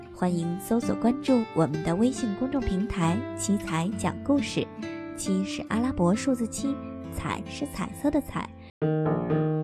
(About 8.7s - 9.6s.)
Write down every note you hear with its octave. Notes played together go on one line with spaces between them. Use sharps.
D#3
A#1
D#3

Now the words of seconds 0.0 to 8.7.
欢迎搜索关注我们的微信公众平台“七彩讲故事”，七是阿拉伯数字七。彩是彩色的彩，